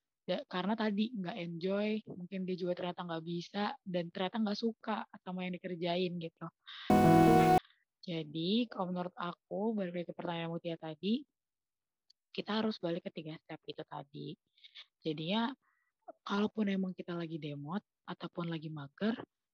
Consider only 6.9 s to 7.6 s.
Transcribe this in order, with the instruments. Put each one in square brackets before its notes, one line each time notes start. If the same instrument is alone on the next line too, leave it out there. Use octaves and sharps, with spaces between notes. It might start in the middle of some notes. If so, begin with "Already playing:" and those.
Already playing: [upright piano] G#2 E3 B3 [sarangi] F#4
[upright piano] E3
A#3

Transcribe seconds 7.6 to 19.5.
Jadi kalau menurut aku balik ke pertanyaan Mutia tadi kita harus balik ke tiga step itu tadi. Jadinya kalaupun emang kita lagi demot ataupun lagi mager